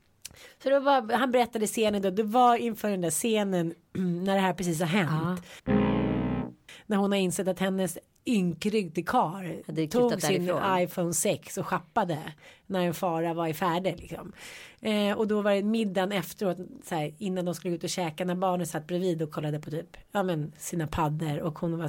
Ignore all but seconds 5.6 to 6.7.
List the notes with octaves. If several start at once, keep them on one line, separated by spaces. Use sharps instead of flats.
B1 D#3 G#3 C4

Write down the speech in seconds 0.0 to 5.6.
Så då var, han berättade scenen då, det var inför den där scenen när det här precis har hänt.